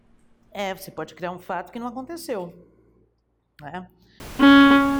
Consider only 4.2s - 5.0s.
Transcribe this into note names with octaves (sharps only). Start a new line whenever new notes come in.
C#4